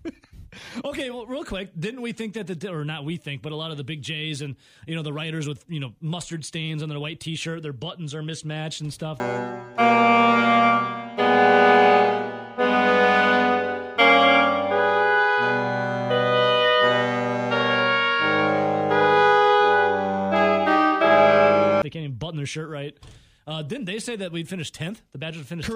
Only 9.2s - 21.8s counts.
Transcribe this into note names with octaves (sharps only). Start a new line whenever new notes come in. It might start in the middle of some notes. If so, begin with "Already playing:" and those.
Already playing: B2 G3
B2 G3 A#3
A#2 G3 G#3 B3
G2 G3 G#3 B3
G2 G3 A#3 C#4
G#4 B4
B2 G3
B4 D#5
B2 G3
A#4 C#5
G#2 D#3 G3
G#4 B4
G2 G3
E4 G#4
D#4 G4
G#2 D#3 G3 E4 G#4